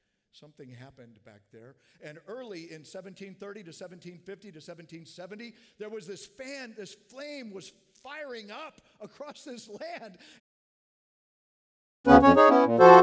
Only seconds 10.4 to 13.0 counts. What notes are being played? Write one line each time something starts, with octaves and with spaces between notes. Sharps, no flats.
D2 C#3 B3 C#4 B4
F2 C#4 C#5
D#4 G#4 C#5
B3 C#4 E4
A#2
F3 F#4 A4 C5